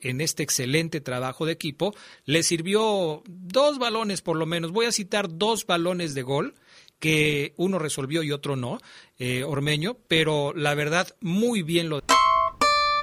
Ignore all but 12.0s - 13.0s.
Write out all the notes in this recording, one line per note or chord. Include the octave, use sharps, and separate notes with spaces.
E5 C6 C#6
D5